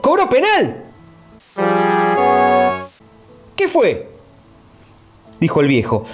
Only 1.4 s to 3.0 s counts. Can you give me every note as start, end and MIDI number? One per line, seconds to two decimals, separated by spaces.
1.59 2.14 53
1.59 2.14 55
1.59 2.69 68
2.17 2.81 42
2.17 2.68 59
2.17 2.81 61
2.17 2.81 73